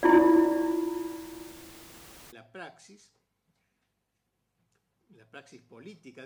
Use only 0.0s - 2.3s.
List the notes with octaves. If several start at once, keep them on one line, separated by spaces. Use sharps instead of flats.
E4 F4 D5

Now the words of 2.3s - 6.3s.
la praxis, la praxis política